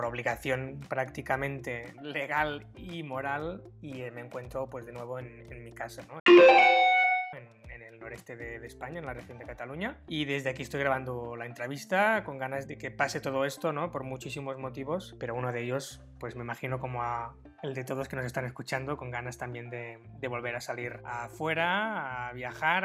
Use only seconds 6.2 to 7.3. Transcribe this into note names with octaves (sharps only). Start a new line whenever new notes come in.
F4
C5
G5
F#5